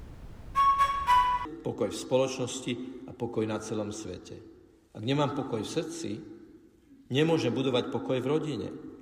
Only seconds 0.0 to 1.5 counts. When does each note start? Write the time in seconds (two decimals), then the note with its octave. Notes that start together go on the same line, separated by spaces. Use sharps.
0.56 C#6
0.79 C#6
1.08 B5